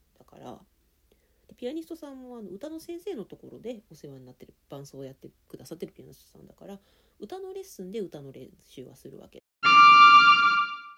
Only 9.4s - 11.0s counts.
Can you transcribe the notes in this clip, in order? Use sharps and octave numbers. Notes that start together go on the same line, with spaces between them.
D6 F6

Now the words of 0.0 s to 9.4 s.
だからでピアニストさんもあの歌の先生のところでお世話になってる伴奏をやってくださってるピアニストさんだから歌のレッスンで歌の練習はするわけ。